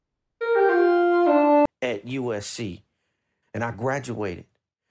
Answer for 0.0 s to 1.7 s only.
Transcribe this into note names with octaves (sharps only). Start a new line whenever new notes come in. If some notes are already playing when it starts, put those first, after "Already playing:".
A#4
G4
F4
D4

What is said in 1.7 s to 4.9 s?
at USC. And I graduated.